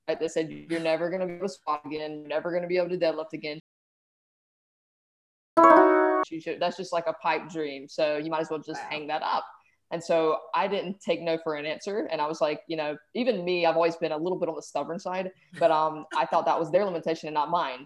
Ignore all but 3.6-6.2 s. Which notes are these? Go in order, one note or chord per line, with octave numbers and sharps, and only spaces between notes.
E4
C#5
D#4
F#4